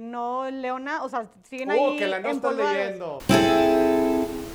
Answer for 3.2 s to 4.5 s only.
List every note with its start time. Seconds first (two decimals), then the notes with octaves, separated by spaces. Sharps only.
3.29 C4 E4 G#4 A4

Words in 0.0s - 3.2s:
no leo nada, o sea, siguen Oh, ahí que la no estás leyendo.